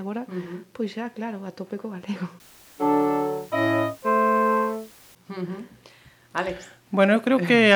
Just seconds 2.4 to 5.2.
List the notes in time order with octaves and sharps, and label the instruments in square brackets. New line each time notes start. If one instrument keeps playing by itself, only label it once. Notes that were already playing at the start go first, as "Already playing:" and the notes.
[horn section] D3 F#3 A4 [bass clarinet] D4
[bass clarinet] A2 [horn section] C#4 E4 D#5
[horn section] A3 [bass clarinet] C5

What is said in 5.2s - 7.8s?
Uh -huh. Alex. Bueno, eu creo que